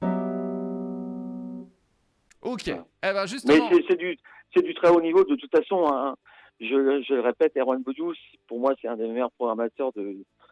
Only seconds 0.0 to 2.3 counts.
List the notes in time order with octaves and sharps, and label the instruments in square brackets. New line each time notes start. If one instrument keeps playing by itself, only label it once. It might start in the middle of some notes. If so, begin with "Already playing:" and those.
[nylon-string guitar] F#3 G3 B3 G4 D#5 E5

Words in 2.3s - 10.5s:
Ok. Voilà. Eh ben Mais justement, c'est c'est du, très haut niveau. De toute façon, hein, je, je le répète, Erwan Boudou, pour moi, c'est un des meilleurs programmateurs de,